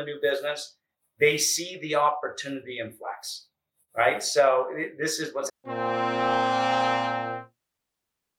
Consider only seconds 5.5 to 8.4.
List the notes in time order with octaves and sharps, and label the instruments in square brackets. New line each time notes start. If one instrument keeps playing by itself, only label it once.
[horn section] A#2 C4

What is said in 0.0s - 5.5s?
a new business, they see the opportunity in flex, right? So this is what's